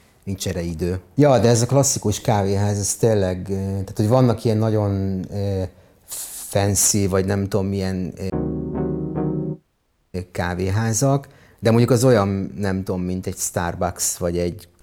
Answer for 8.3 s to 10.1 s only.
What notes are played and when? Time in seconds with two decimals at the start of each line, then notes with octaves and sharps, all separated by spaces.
8.32 D2 C3 D#3 F#3
8.73 D2 C3 D#3 F#3
9.14 D2 C3 D#3 F#3